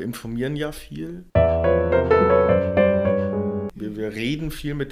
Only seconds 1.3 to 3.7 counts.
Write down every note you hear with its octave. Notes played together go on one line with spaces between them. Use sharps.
E2 D5 E5
F3 B4 C#5
C3 A#4 C5
A4 B4
F#3
B4 C#5
F#2 C5 D5
G3 C5 D5
G2 B4 C#5
G#3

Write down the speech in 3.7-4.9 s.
wir, wir reden viel mit